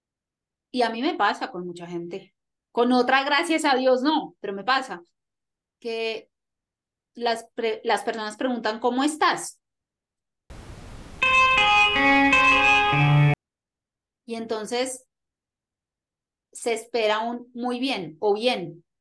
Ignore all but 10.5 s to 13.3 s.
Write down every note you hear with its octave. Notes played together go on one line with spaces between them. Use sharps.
C5
G#4
C#4
C5
G#4
D3